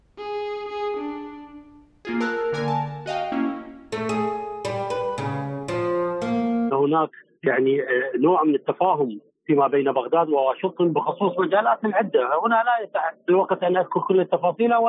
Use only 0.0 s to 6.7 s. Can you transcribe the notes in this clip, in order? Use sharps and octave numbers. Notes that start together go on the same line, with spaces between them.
G#4
G#4
D4
A#3 F4 G#4
A#4 A5 E6 F#6
D3 A#3 A#4 G#5
A5
F#4 D#5 F5 G5
A#3 C#4 E4
A3
G#4
G3
B4
C#3
F3
A#3